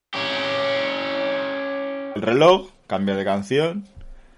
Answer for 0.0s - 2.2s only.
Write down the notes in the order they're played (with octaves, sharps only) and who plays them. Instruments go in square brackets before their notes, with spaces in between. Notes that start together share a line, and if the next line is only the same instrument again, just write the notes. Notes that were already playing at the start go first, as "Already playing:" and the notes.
[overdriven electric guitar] C#4 G4